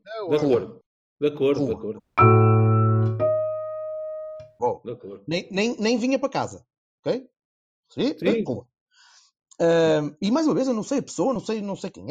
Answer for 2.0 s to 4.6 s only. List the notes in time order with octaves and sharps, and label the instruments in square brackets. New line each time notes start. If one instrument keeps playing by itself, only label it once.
[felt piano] A2 F#4 E6 D7
D#5